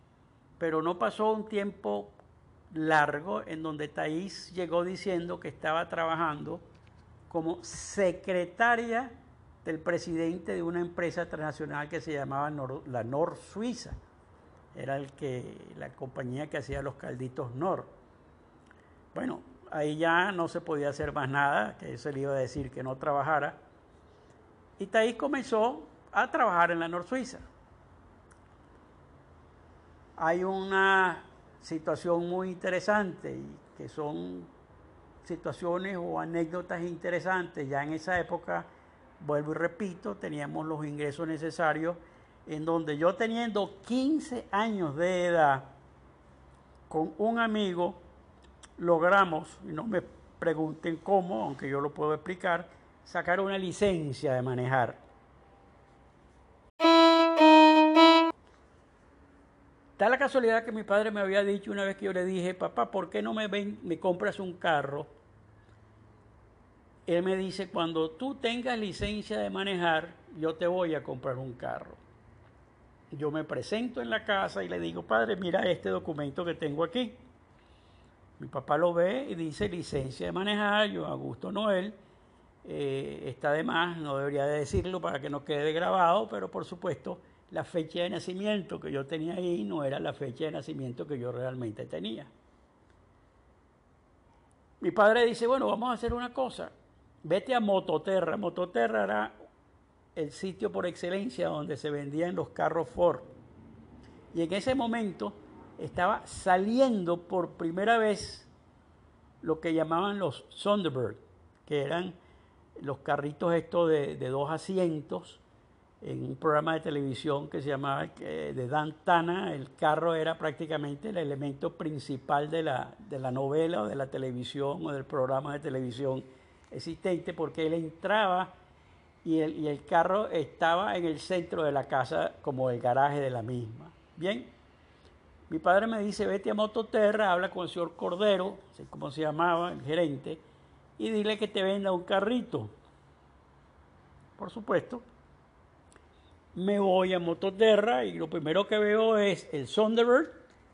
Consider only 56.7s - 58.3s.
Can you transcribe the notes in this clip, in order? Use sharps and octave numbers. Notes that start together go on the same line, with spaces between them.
E4
D#4
E4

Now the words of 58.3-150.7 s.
Da la casualidad que mi padre me había dicho una vez que yo le dije, papá, ¿por qué no me, ven, me compras un carro? Él me dice, cuando tú tengas licencia de manejar, yo te voy a comprar un carro. Yo me presento en la casa y le digo, padre, mira este documento que tengo aquí. Mi papá lo ve y dice licencia de manejar, yo Augusto Noel, eh, está de más, no debería de decirlo para que no quede grabado, pero por supuesto la fecha de nacimiento que yo tenía ahí no era la fecha de nacimiento que yo realmente tenía. Mi padre dice, bueno, vamos a hacer una cosa, vete a Mototerra. Mototerra era el sitio por excelencia donde se vendían los carros Ford. Y en ese momento estaba saliendo por primera vez lo que llamaban los Thunderbird, que eran los carritos estos de, de dos asientos en un programa de televisión que se llamaba eh, de Dan Tana, el carro era prácticamente el elemento principal de la, de la novela o de la televisión o del programa de televisión existente, porque él entraba y el, y el carro estaba en el centro de la casa como el garaje de la misma. Bien, mi padre me dice, vete a Mototerra, habla con el señor Cordero, sé cómo se llamaba, el gerente, y dile que te venda un carrito. Por supuesto, me voy a Mototerra y lo primero que veo es el Thunderbird